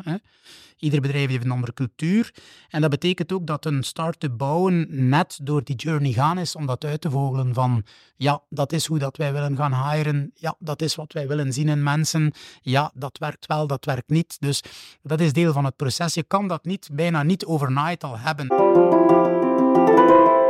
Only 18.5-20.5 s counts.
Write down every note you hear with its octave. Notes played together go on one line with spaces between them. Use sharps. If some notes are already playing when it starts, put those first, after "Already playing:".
Already playing: C4 F4 G4
G3
F3
E4
F3 G4
E4
C4
C4
F3 G4
A4
E4 B4
E4 C5
E4